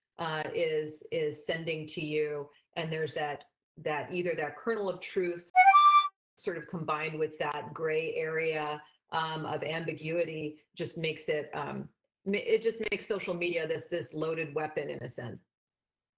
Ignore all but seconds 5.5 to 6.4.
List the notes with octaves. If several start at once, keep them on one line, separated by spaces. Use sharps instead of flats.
F#5
G5
D6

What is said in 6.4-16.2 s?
sort of combined with that gray area um, of ambiguity just makes it um, it just makes social media this this loaded weapon in a sense.